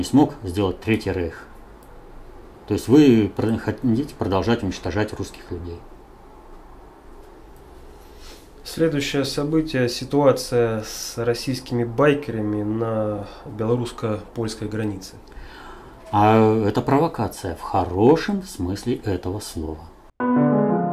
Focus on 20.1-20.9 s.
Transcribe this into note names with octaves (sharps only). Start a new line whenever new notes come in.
B3
D3
G#3
F3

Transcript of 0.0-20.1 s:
смог сделать Третий Рейх. То есть вы хотите продолжать уничтожать русских людей. Следующее событие– ситуация с российскими байкерами на белорусско-польской границе. А это провокация в хорошем смысле этого слова.